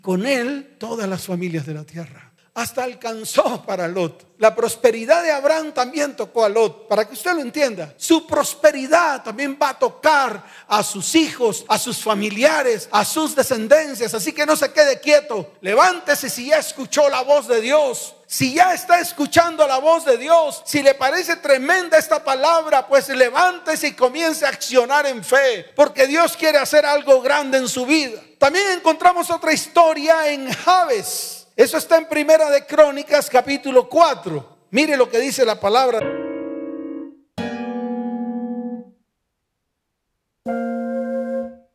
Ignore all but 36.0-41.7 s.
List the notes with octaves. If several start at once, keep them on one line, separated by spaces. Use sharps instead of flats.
C#4 D#4 E4 A#4 C5 C#5
G3 A#3 B3 B4 G#5
A#3 C5 F5